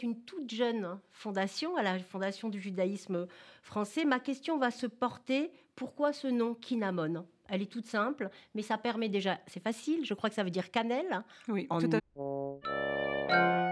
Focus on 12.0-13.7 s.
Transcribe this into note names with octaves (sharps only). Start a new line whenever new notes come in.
C#3
C#2 D5 E6
F3 D#5 F#5 F6 G6